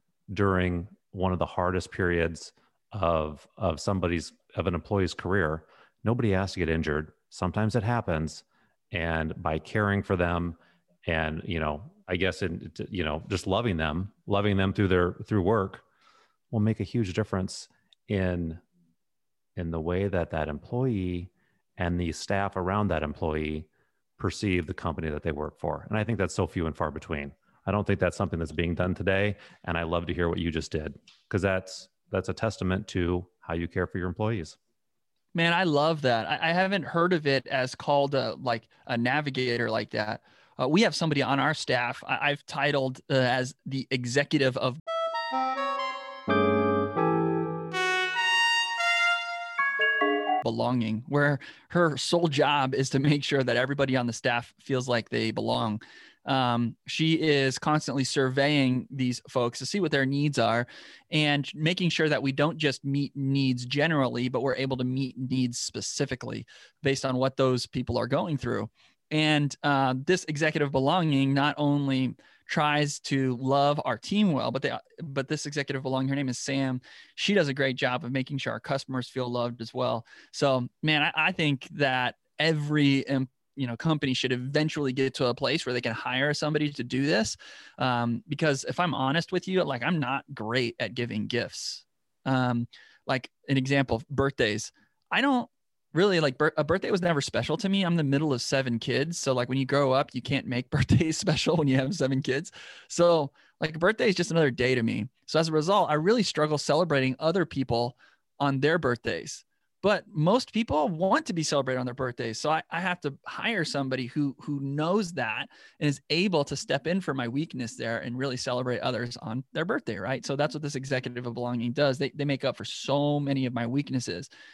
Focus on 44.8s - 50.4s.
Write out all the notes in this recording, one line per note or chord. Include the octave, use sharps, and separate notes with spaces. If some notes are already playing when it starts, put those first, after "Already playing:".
E5
A#5
C4
C#5
C6
G2 A3 C#4 G#4 D6 G6
E3 G4 A4 G#5
F#4
A#5
F5
C#6 G#6 C#7
A4 D#5 G#6 C#7 F7
D4 G#4 D#5 F5 C#6 B6
F#5 G5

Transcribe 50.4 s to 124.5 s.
belonging, where her sole job is to make sure that everybody on the staff feels like they belong. Um, she is constantly surveying these folks to see what their needs are and making sure that we don't just meet needs generally, but we're able to meet needs specifically based on what those people are going through. And uh, this executive belonging not only tries to love our team well, but they, but this executive belonging, her name is Sam. She does a great job of making sure our customers feel loved as well. So, man, I, I think that every you know company should eventually get to a place where they can hire somebody to do this um, because if i'm honest with you like i'm not great at giving gifts um, like an example birthdays i don't really like a birthday was never special to me. I'm the middle of seven kids. So like when you grow up, you can't make birthdays special when you have seven kids. So like a birthday is just another day to me. So as a result, I really struggle celebrating other people on their birthdays but most people want to be celebrated on their birthdays. So I, I, have to hire somebody who who knows that and is able to step in for my weakness there and really celebrate others on their birthday right? So that's what this executive of belonging does. They, they make up for so many of my weaknesses